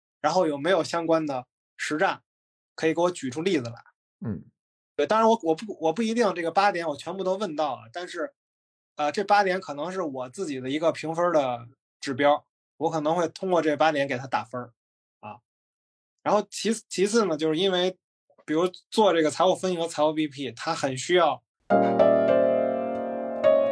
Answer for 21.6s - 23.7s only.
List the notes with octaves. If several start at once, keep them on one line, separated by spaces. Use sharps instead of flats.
A#2 G3 A#3 C#4 D#5 F5
D5 E5
C5 D5
C#5 D#5